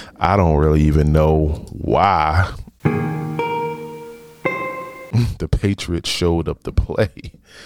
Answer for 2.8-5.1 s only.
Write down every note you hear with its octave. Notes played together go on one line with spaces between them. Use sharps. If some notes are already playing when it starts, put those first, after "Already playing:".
D#3 A#3 G#4
A#4
C5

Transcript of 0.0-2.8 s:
I don't really even know why